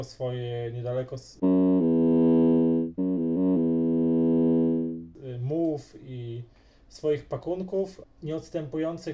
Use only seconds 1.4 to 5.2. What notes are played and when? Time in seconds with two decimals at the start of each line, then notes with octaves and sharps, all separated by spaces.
1.42 F#2
1.80 E2
2.98 F#2
3.17 E2
3.36 F#2
3.56 E2